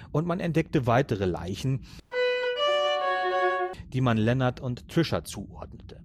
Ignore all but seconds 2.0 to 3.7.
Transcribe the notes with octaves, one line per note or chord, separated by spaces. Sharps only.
B4
D5
F#4
C#5
C#5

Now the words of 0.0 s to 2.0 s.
und man entdeckte weitere Leichen,